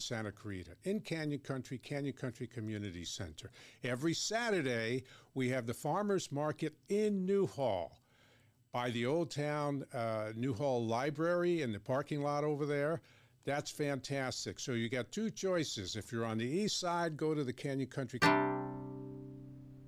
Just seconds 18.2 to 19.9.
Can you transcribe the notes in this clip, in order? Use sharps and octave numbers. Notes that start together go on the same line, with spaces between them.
C3 G3 D4 G4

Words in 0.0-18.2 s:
Santa Clarita, in Canyon Country, Canyon Country Community Center. Every Saturday, we have the farmers market in Newhall by the Old Town uh, Newhall Library in the parking lot over there. That's fantastic. So you got two choices. If you're on the east side, go to the Canyon Country